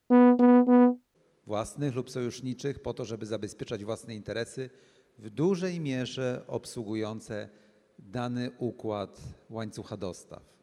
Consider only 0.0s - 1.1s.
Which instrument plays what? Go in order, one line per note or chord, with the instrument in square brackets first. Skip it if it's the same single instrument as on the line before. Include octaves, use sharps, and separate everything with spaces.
[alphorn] B3
B3
B3